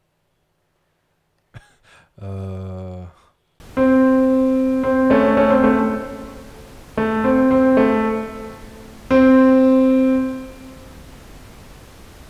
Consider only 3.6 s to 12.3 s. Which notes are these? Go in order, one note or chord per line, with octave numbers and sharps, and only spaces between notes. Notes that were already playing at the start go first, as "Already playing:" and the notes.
C4
C4
A3 C#4
A3 C#4
C4
A3
A3
C4
C4
A3
C4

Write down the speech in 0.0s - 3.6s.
Euh...